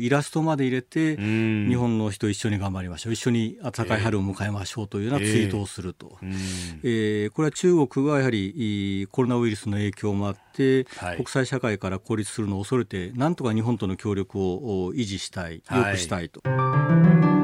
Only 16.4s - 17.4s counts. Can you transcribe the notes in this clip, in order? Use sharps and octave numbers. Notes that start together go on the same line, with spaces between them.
C3
D6
D3
E3
F#3
D4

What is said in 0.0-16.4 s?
イラストまで入れて、日本の人一緒に頑張りましょう、一緒に暖かい春を迎えましょうというようなツイー。トをすると。えー、えー、これは中国がやはりコロナウイルスの影響もあって、はい、国際社会から孤立するのを恐れて、なんとか日本との協力を維持したい、良くしたいと。